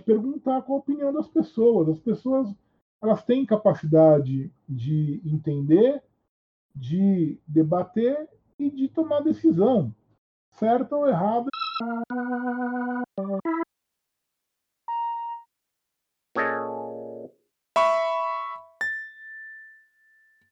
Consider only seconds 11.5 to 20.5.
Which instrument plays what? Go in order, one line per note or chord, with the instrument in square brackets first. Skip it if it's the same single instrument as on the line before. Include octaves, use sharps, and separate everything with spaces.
[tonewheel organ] E6
A#3
B3
G3
E4
[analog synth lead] A#5
[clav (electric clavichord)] A#2 C#4 G#4 A4 D#5
[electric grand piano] E5 B5 C#6
A6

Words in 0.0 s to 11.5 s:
perguntar qual a opinião das pessoas. As pessoas elas têm capacidade de entender, de debater e de tomar decisão. Certo ou errado,